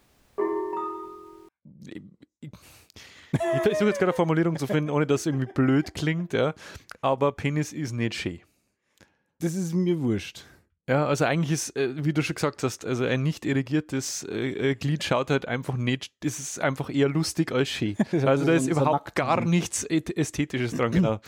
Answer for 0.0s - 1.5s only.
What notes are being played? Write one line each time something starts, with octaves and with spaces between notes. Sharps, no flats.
E4 F#4 G#4
A#5 D#6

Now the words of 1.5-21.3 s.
ich, ich, versuche jetzt gerade eine Formulierung zu finden, ohne dass es irgendwie blöd klingt, ja. Aber Penis ist nicht schön. Das ist mir wurscht. Ja, also eigentlich ist, äh, wie du schon gesagt hast, also ein nicht irrigiertes äh, äh, Glied schaut halt einfach nicht, das ist einfach eher lustig als schön. Also da ist überhaupt gar nichts Ästhetisches dran, genau.